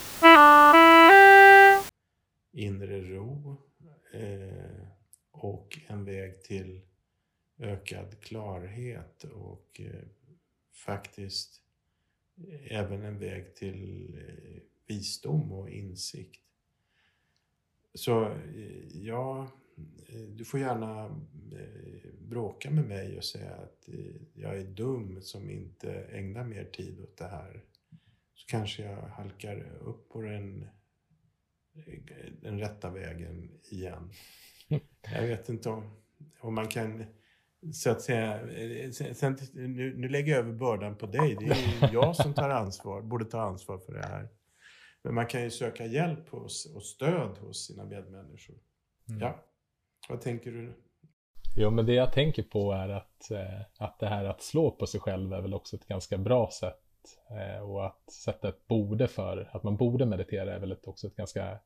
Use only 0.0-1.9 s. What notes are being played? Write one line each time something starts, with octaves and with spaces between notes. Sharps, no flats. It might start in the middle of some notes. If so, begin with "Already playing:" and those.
E4
D4
E4
G4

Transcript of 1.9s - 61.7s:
inre ro eh, och en väg till ökad klarhet och eh, faktiskt eh, även en väg till eh, visdom och insikt. Så eh, ja, eh, du får gärna eh, bråka med mig och säga att jag är dum som inte ägnar mer tid åt det här. Så kanske jag halkar upp på den, den rätta vägen igen. Jag vet inte om, om man kan så att säga, sen, nu, nu lägger jag över bördan på dig. Det är jag som tar ansvar, borde ta ansvar för det här. Men man kan ju söka hjälp hos, och stöd hos sina medmänniskor. Mm. Ja, vad tänker du? Jo, men det jag tänker på är att, eh, att det här att slå på sig själv är väl också ett ganska bra sätt. Eh, och att sätta ett borde för, att man borde meditera är väl också ett ganska,